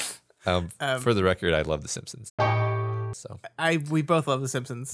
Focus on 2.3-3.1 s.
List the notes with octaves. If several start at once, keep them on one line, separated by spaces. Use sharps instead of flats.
A2 G4 D#5 G5 C#6